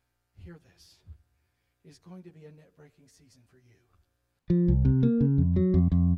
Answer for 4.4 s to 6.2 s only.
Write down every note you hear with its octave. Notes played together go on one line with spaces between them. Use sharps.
F3
C2
C3
A#3
C#3
F2
F#3
F2
F2